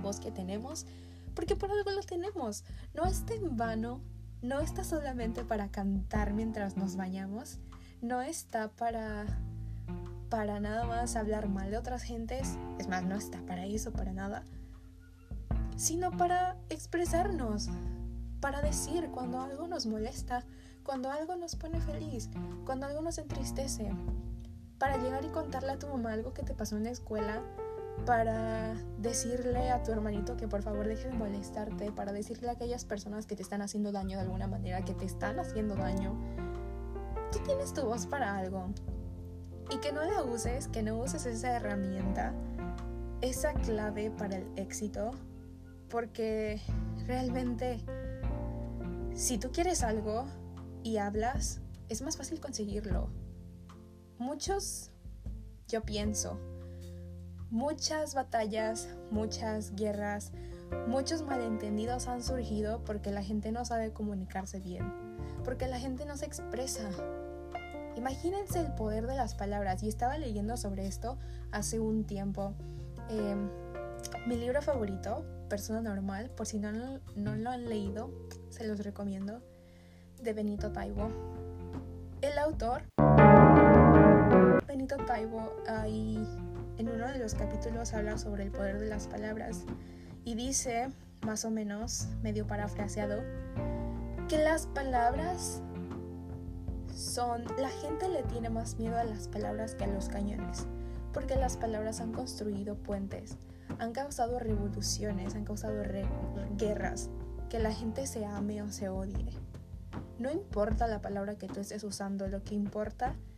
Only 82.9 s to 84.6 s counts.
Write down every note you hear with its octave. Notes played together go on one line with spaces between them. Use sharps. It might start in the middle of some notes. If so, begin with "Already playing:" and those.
D2
D3 G#3 D4 G#4
D#2
D#3 G#3 D4
D#2
D#3 G#3 D4
A#1
F#3 B3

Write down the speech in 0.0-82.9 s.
voz que tenemos, porque por algo lo tenemos. No está en vano, no está solamente para cantar mientras nos bañamos, no está para para nada más hablar mal de otras gentes, es más, no está para eso, para nada, sino para expresarnos, para decir cuando algo nos molesta, cuando algo nos pone feliz, cuando algo nos entristece, para llegar y contarle a tu mamá algo que te pasó en la escuela, para decirle a tu hermanito que por favor deje de molestarte, para decirle a aquellas personas que te están haciendo daño de alguna manera, que te están haciendo daño. Tú tienes tu voz para algo y que no la uses, que no uses esa herramienta, esa clave para el éxito, porque realmente si tú quieres algo y hablas, es más fácil conseguirlo. Muchos, yo pienso, muchas batallas, muchas guerras, muchos malentendidos han surgido porque la gente no sabe comunicarse bien, porque la gente no se expresa, Imagínense el poder de las palabras. Y estaba leyendo sobre esto hace un tiempo. Em, mi libro favorito, Persona Normal, por si no, no lo han leído, se los recomiendo, de Benito Taibo. El autor,